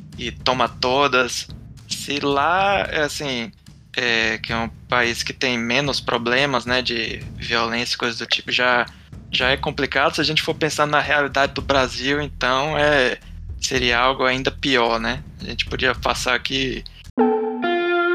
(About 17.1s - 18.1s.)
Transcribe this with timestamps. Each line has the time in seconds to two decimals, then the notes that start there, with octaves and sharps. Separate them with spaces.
17.18 B3 A4 G5
17.64 F4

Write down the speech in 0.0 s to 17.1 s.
e toma todas. Se lá, é assim, é, que é um país que tem menos problemas, né, de violência e coisas do tipo, já, já é complicado. Se a gente for pensar na realidade do Brasil, então é seria algo ainda pior, né? A gente podia passar aqui